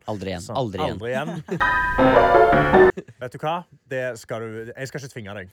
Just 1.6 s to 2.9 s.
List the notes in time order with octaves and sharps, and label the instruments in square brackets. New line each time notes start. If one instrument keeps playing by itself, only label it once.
[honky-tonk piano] B5 D#6 G6 A6 A#6
C#2 C3 C4
A#4 B4 C#5 D5 F5
F4 A4 C#5 F5
D2
G#1 F#2 G3 F#4 A6